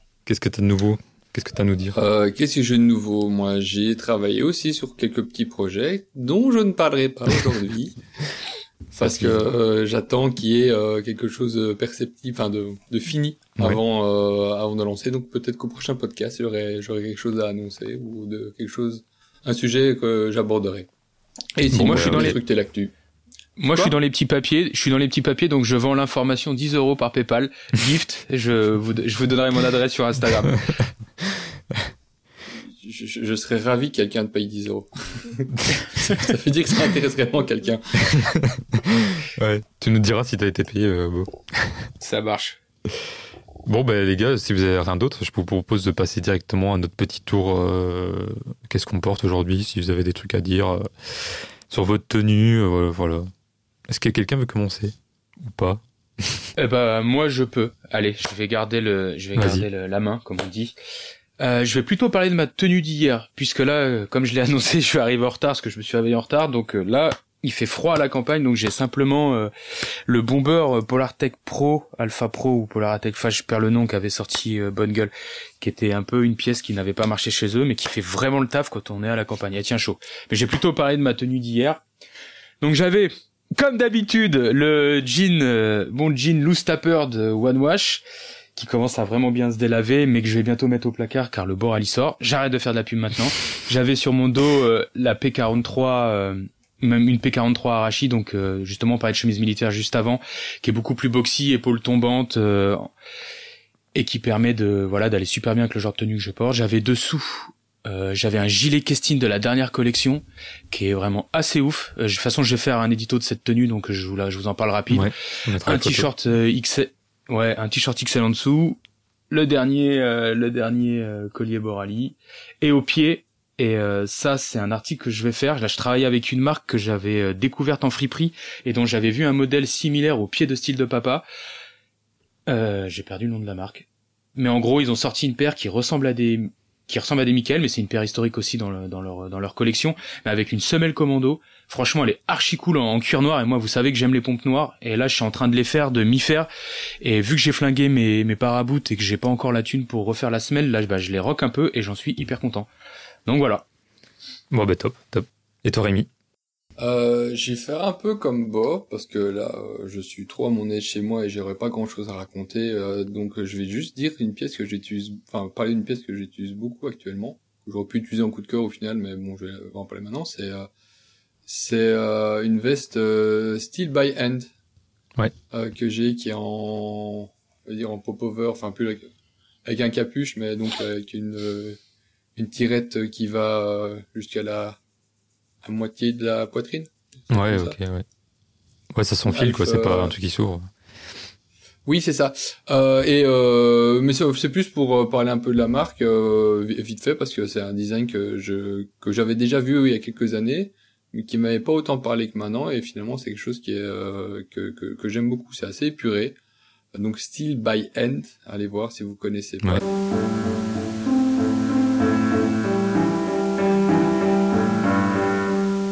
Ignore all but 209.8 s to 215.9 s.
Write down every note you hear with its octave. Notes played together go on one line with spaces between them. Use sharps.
G3
A2
A2
A2
C4
A2
C4
A2
A2
G3
E3
G3
G3
E3
G3
A2
G2
G3
G3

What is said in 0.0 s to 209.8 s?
Qu'est-ce que t'as de nouveau? Qu'est-ce que t'as à nous dire? Euh, Qu'est-ce que j'ai de nouveau? Moi, j'ai travaillé aussi sur quelques petits projets dont je ne parlerai pas aujourd'hui. parce que euh, j'attends qu'il y ait euh, quelque chose de perceptible, enfin de, de fini Ouais. avant euh, avant de lancer. Donc peut-être qu'au prochain podcast, j'aurai j'aurai quelque chose à annoncer ou de quelque chose, un sujet que j'aborderai. Et si Bon, moi bah, je suis dans les trucs t'es l'actu. Moi, je suis dans les petits papiers. Je suis dans les petits papiers, donc je vends l'information 10 euros par PayPal. Gift. je vous, je vous donnerai mon adresse sur Instagram. Je, je, je serais ravi que quelqu'un te paye 10 euros. ça veut dire que ça intéresse vraiment quelqu'un. Ouais. Tu nous diras si t'as été payé, euh, Beau. Ça marche. Bon, ben les gars, si vous avez rien d'autre, je vous propose de passer directement à notre petit tour. euh, Qu'est-ce qu'on porte aujourd'hui Si vous avez des trucs à dire euh, sur votre tenue, euh, voilà. Est-ce que quelqu'un veut commencer ou pas? Eh ben, moi, je peux. Allez, je vais garder le, je vais garder le- la main, comme on dit. Euh, je vais plutôt parler de ma tenue d'hier, puisque là, euh, comme je l'ai annoncé, je suis arrivé en retard, parce que je me suis réveillé en retard, donc euh, là, il fait froid à la campagne, donc j'ai simplement euh, le bomber euh, Polartec Pro, Alpha Pro ou Polartec, enfin je perds le nom, qu'avait sorti euh, Bonne Gueule, qui était un peu une pièce qui n'avait pas marché chez eux, mais qui fait vraiment le taf quand on est à la campagne. Elle tient chaud. Mais j'ai plutôt parlé de ma tenue d'hier. Donc j'avais, comme d'habitude, le jean, euh, bon jean loose tapper de One Wash, qui commence à vraiment bien se délaver, mais que je vais bientôt mettre au placard car le bord elle y sort. J'arrête de faire de la pub maintenant. J'avais sur mon dos euh, la P43, euh, même une P43 Arashi, donc euh, justement pas de chemise militaire juste avant, qui est beaucoup plus boxy, épaules tombantes, euh, et qui permet de voilà d'aller super bien avec le genre de tenue que je porte. J'avais dessous euh, j'avais un gilet Kestin de la dernière collection qui est vraiment assez ouf. Euh, de toute façon, je vais faire un édito de cette tenue, donc je vous, la, je vous en parle rapide. Ouais, un t-shirt euh, XL, ouais, un t-shirt XL en dessous, le dernier, euh, le dernier collier Borali, et au pied. Et euh, ça, c'est un article que je vais faire. Là, je travaillais avec une marque que j'avais euh, découverte en friperie et dont j'avais vu un modèle similaire au pied de style de papa. Euh, J'ai perdu le nom de la marque. Mais en gros, ils ont sorti une paire qui ressemble à des qui ressemble à des Michael, mais c'est une paire historique aussi dans, le- dans leur dans leur collection, mais avec une semelle commando. Franchement, elle est archi cool en, cuir noir. Et moi, vous savez que j'aime les pompes noires. Et là, je suis en train de les faire, de m'y faire. Et vu que j'ai flingué mes mes et que j'ai pas encore la thune pour refaire la semelle, là, bah, je les rock un peu et j'en suis hyper content. Donc voilà. Bon, bah top, top. Et toi, Rémi? Euh, j'ai fait un peu comme Bob parce que là, euh, je suis trop à mon aise chez moi et j'aurais pas grand chose à raconter. euh, donc, euh, je vais juste dire une pièce que j'utilise, enfin, parler d'une pièce que j'utilise beaucoup actuellement. que J'aurais pu utiliser en coup de cœur au final, mais bon, je vais en parler maintenant. C'est euh, c'est euh, une veste euh, Steel by Hand. Ouais. euh, que j'ai qui est en, on va dire en popover, enfin plus avec, avec un capuche, mais donc avec une euh, une tirette qui va euh, jusqu'à la à moitié de la poitrine. Ouais, ok, ouais. Ouais, ça s'enfile, quoi, c'est pas un truc qui s'ouvre. Oui, c'est ça. Euh, et euh, mais c'est plus pour euh, parler un peu de la marque euh, vi- vite fait parce que c'est un design que je que j'avais déjà vu il y a quelques années, mais qui m'avait pas autant parlé que maintenant. Et finalement, c'est quelque chose qui est euh, que que, que j'aime beaucoup. C'est assez épuré. Donc Steel by Hand, allez voir si vous connaissez pas.